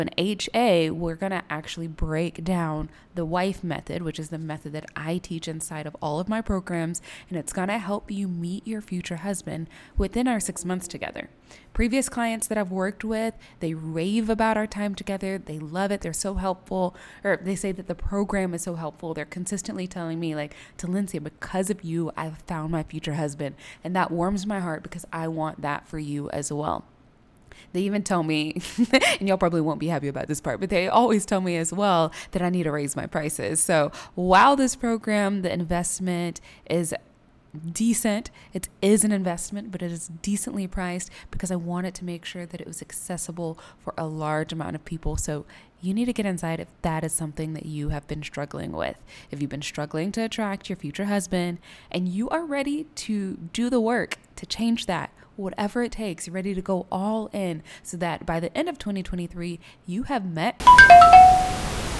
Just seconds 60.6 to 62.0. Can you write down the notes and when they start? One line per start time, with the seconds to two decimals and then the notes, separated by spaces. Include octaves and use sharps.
60.67 B5
60.78 G6
60.90 F5
61.01 E6
61.13 F#5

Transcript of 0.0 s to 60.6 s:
in HA, we're going to actually break down the wife method, which is the method that I teach inside of all of my programs, and it's going to help you meet your future husband within our six months together. Previous clients that I've worked with, they rave about our time together. They love it. They're so helpful, or they say that the program is so helpful. They're consistently telling me, like, Dalencia, because of you, I've found my future husband. And that warms my heart because I want that for you as well. They even tell me, and y'all probably won't be happy about this part, but they always tell me as well that I need to raise my prices. So while this program, the investment is decent. It is an investment, but it is decently priced because I wanted to make sure that it was accessible for a large amount of people. So you need to get inside if that is something that you have been struggling with. If you've been struggling to attract your future husband and you are ready to do the work to change that, whatever it takes, you're ready to go all in so that by the end of 2023, you have met